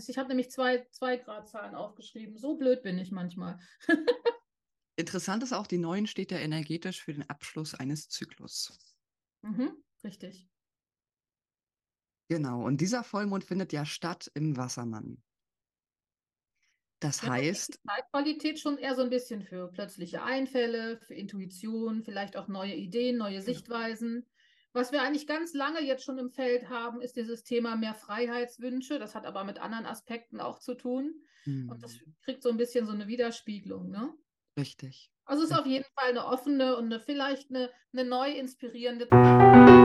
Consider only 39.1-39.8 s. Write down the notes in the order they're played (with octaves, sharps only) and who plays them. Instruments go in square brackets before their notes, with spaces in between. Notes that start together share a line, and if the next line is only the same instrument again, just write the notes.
[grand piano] B2
G4
B3
F#4